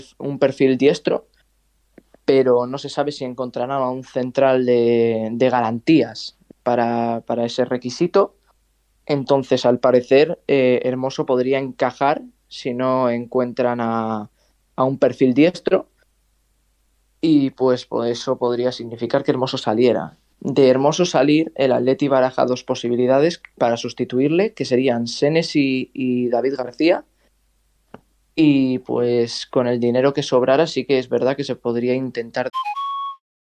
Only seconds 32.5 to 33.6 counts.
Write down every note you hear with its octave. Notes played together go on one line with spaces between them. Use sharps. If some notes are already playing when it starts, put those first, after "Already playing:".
C6
G#5
C#6